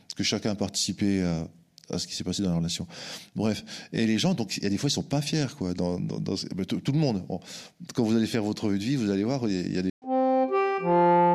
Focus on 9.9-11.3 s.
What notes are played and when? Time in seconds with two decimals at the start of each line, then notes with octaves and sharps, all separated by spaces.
10.05 C4
10.51 G4
10.82 F3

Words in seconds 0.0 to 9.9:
Que chacun a participé à, à ce qui s'est passé dans la relation. Bref, et les gens, donc, il y a des fois, ils sont pas fiers, quoi. Dans, dans, dans tout, le monde. Quand vous allez faire votre revue de vie, vous allez voir, il y a des